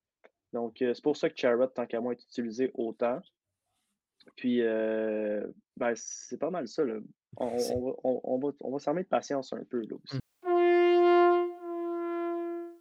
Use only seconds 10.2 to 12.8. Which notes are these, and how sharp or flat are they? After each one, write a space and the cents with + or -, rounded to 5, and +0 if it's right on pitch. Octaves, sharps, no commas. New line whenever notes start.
F4 +5
F4 -35